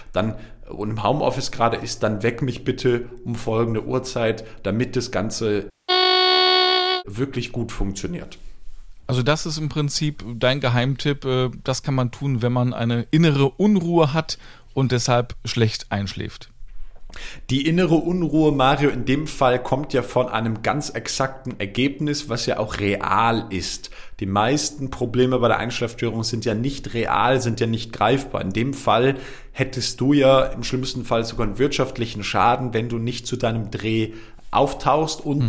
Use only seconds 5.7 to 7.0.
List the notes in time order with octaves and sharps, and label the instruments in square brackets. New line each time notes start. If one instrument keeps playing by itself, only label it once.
[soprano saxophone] F#4